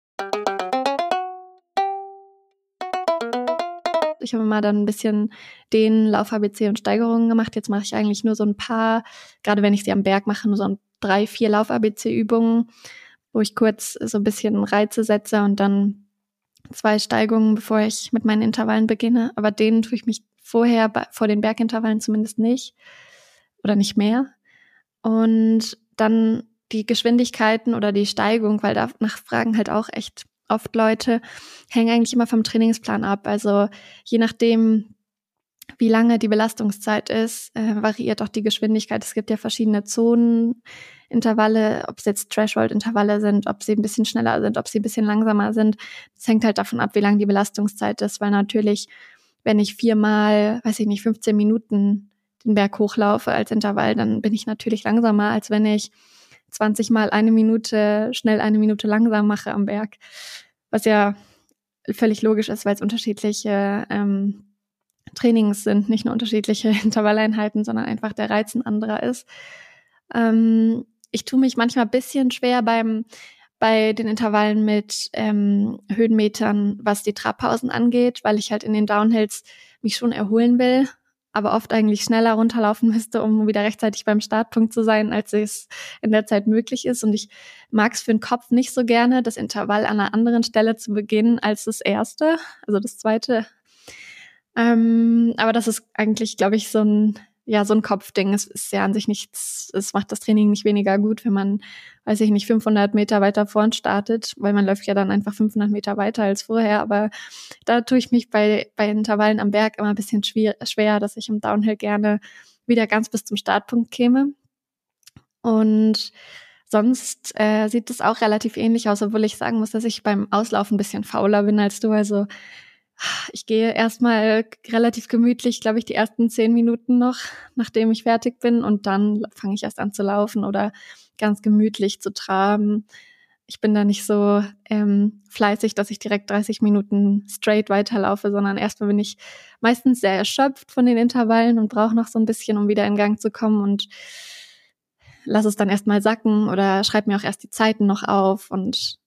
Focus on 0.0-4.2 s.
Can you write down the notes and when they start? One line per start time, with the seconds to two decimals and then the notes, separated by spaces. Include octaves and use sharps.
0.19 G3
0.33 G#3
0.47 G3
0.59 F#3
0.73 C4
0.86 C#4
0.99 F4
1.11 F#4
1.77 G4
2.81 F#4
2.93 F#4
3.08 E4
3.21 A#3
3.33 B3
3.48 E4
3.59 F4
3.86 F4
3.94 E4
4.02 D#4